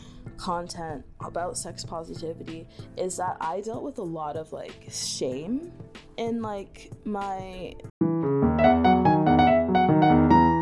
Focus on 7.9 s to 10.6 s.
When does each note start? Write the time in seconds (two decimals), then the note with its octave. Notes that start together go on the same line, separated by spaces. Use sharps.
8.01 E3
8.23 C#3
8.42 D#2
8.59 E5
8.64 E2 F#5
8.84 F#3 F#5
9.05 D#3 G#5
9.26 E2 F#5
9.39 F#5
9.47 E2 E5
9.68 F#3
9.75 F#5
9.88 D#3
10.02 F#5
10.10 E2
10.30 E3 A#5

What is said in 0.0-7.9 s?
content about sex positivity is that I dealt with a lot of like shame in like my